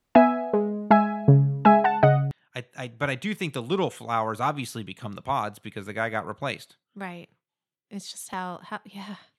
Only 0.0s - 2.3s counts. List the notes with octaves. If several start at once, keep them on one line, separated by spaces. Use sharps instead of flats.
B3 E5 G#5
G#3
G#3 E5 G#5
C#3
G#3 E5 G#5
F#5 A5
C#3 D#5 F#5